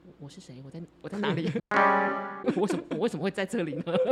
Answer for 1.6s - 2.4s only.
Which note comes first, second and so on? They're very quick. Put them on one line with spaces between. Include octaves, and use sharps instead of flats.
G#3 C#4 G3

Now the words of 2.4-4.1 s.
我为什么我为什么会在这里呢？